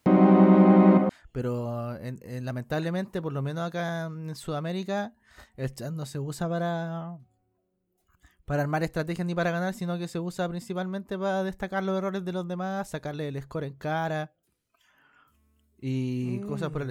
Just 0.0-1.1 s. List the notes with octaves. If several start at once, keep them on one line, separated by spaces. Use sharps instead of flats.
F#3 G3 C4 D#4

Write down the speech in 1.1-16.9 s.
Pero lamentablemente, por lo menos acá en Sudamérica, el chat no se usa para, para armar estrategias ni para ganar, sino que se usa principalmente para destacar los errores de los demás, sacarle el score en cara y cosas por el mm.